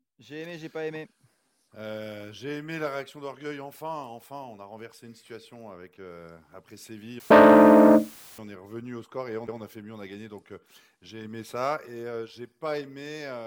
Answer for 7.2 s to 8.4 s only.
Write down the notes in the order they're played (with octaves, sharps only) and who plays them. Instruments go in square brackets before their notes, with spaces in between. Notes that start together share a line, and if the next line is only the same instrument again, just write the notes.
[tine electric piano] A3 D4 D#4 C5 D5 D#5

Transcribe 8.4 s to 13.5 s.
On est revenu au score et on, a fait mieux, on a gagné. Donc euh, j'ai aimé ça et j'ai pas aimé